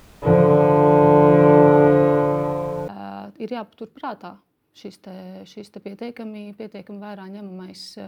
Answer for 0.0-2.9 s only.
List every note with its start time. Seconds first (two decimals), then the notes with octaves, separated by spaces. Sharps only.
0.23 D3 F3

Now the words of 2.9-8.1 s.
ir jāpatur prātā šis, te, šis te pietiekami, pietiekami vērā ņemamais